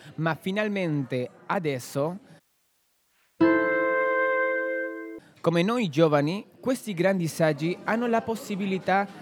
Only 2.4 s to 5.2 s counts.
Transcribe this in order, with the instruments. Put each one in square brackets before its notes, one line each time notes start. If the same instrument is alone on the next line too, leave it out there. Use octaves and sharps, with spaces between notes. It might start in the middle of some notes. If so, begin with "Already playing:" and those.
[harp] E4 A4 [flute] C5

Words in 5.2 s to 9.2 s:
come noi giovani, questi grandi saggi hanno la possibilità